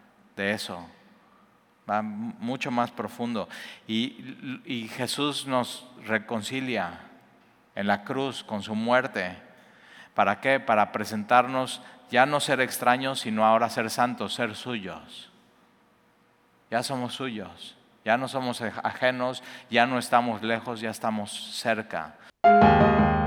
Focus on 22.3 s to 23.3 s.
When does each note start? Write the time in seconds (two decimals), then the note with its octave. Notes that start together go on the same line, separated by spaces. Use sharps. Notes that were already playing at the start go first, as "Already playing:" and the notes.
22.44 G#3 F5
22.62 D#2 G#5
22.80 D#2 D#5
22.99 D#2